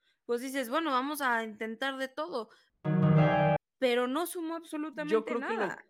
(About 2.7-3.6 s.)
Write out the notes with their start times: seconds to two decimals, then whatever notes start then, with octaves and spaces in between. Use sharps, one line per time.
2.84 D#3 F#3
3.02 F1 D#3
3.16 C5 D5 E5 F5 G5 G#5
3.34 F5